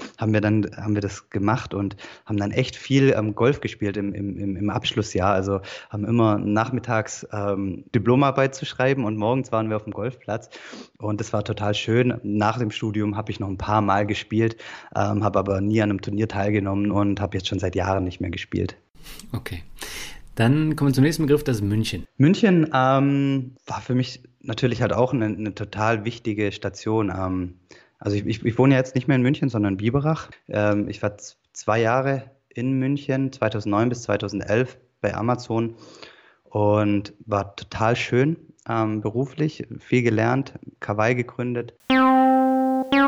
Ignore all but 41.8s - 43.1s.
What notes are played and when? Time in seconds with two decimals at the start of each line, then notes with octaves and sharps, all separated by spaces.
41.90 C4
42.92 C#4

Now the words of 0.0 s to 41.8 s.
Haben wir dann, haben wir das gemacht und haben dann echt viel ähm, Golf gespielt im, im, im Abschlussjahr. Also haben immer nachmittags ähm, Diplomarbeit zu schreiben und morgens waren wir auf dem Golfplatz und das war total schön. Nach dem Studium habe ich noch ein paar Mal gespielt, ähm, habe aber nie an einem Turnier teilgenommen und habe jetzt schon seit Jahren nicht mehr gespielt. Okay. Dann kommen wir zum nächsten Begriff, das ist München. München ähm, war für mich natürlich halt auch eine, eine total wichtige Station. Ähm, also ich, ich, ich, wohne jetzt nicht mehr in München, sondern in Biberach. Ähm, ich war zwei Jahre in München, 2009 bis 2011 bei Amazon und war total schön ähm, beruflich, viel gelernt, Kawaii gegründet.